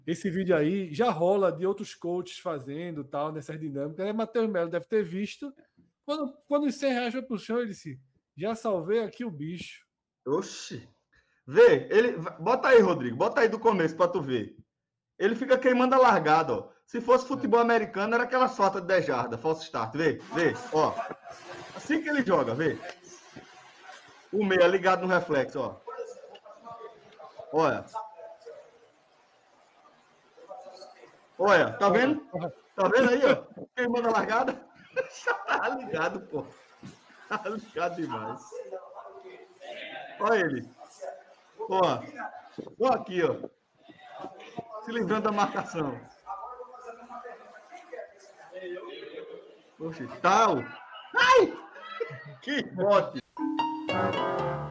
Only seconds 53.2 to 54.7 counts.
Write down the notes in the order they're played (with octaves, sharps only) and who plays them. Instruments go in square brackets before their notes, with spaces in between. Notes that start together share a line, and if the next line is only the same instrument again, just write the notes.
[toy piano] C#4 D#4 B5
[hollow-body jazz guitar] A#5
[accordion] G2 A#2 F#3 [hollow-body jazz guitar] C#5
[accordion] C3 F3 [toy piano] E4 A4 E5 [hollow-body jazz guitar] C#5 B5
[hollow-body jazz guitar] D2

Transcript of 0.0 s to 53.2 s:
Esse vídeo aí já rola de outros coaches fazendo tal, nessas dinâmicas. Aí Matheus Melo deve ter visto. Quando, quando os 100 reais foi pro chão, ele disse: Já salvei aqui o bicho. Oxi. Vê, ele. Bota aí, Rodrigo. Bota aí do começo pra tu ver. Ele fica queimando a largada, ó. Se fosse futebol é. americano, era aquela sorte de 10 jardas, false start. Vê, vê, ó. Assim que ele joga, vê. O meia ligado no reflexo, ó. Olha. Olha, tá vendo? Tá vendo aí, ó? Quem manda largada? tá ligado, pô. Tá ligado demais. Olha ele. Ó, ó aqui, ó. Se livrando da marcação. Oxe, tal. Ai! Que bote!